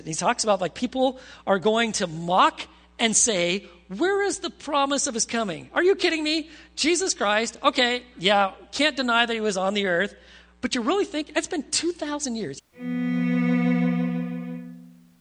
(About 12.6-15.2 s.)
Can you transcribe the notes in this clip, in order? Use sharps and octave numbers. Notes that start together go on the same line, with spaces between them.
F3 B3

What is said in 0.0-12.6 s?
He talks about like people are going to mock and say, where is the promise of his coming? Are you kidding me? Jesus Christ, okay, yeah, can't deny that he was on the earth, but you really think it's been 2,000 years.